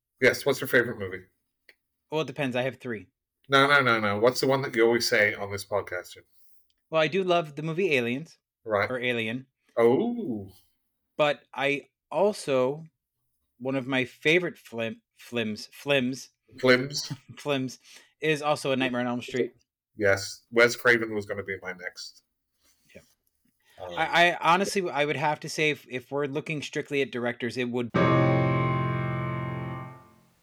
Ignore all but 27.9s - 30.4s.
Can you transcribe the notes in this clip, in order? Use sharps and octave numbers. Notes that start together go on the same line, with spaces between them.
F2 A2 C3 C#5 D#5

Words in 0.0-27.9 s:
yes. What's your favorite movie? Well, it depends. I have three. No, no, no, no. What's the one that you always say on this podcast? Jim? Well, I do love the movie Aliens Right. or Alien, Oh, but I also one of my favorite flim flims flims Flims. flims is also a Nightmare on Elm Street. Yes, Wes Craven was going to be my next. Yeah. Um, I, I honestly I would have to say if, if we're looking strictly at directors, it would